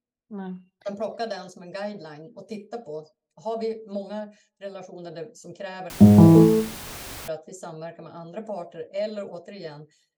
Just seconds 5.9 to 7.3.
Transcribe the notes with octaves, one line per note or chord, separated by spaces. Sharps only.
G#2
E3
A3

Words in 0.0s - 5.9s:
Mm. Sen plocka den som en guideline och titta på har vi många relationer som kräver